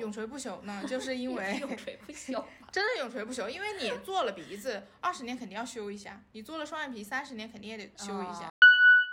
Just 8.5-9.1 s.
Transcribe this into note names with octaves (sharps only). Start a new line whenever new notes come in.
F#6